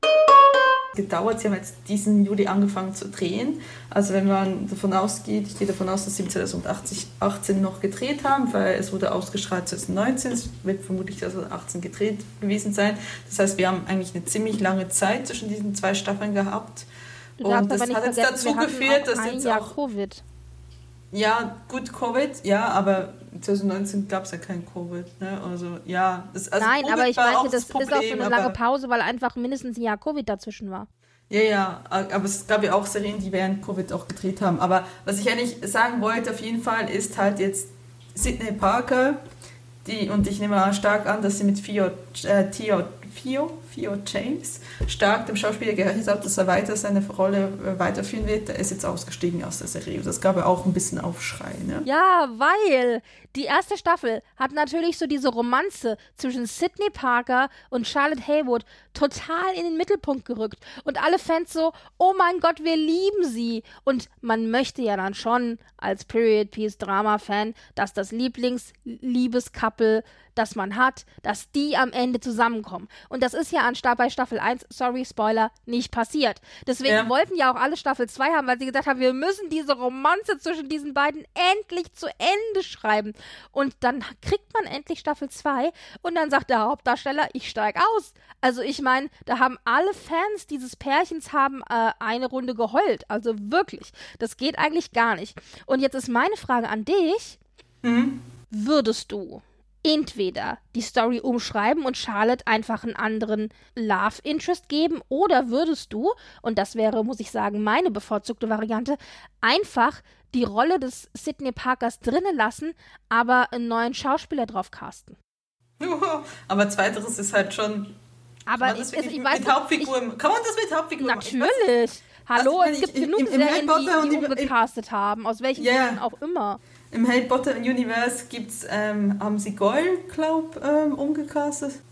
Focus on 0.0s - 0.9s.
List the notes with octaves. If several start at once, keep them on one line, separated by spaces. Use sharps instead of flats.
D#5
C#5
C5